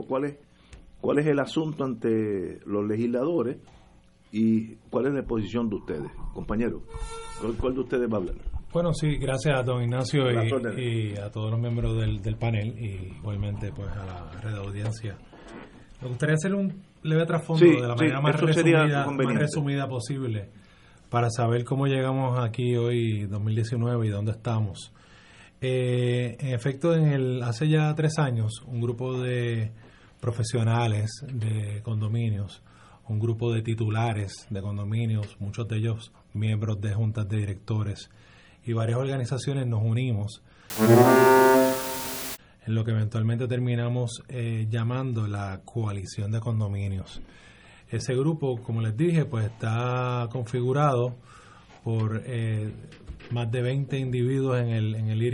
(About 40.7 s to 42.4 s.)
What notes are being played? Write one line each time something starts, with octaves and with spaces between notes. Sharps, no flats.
A2
A#2
B2
C3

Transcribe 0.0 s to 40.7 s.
cuál es, cuál es el asunto ante los legisladores y cuál es la posición de ustedes, compañeros. ¿Cuál, cuál de ustedes va a hablar? Bueno, sí, gracias a don Ignacio y, y, a todos los miembros del, del, panel y igualmente pues a la red de audiencia. Me gustaría hacer un leve trasfondo sí, de la manera sí, más, resumida, más resumida posible para saber cómo llegamos aquí hoy, 2019, y dónde estamos. Eh, en efecto, en el hace ya tres años, un grupo de profesionales de condominios, un grupo de titulares de condominios, muchos de ellos miembros de juntas de directores, y varias organizaciones nos unimos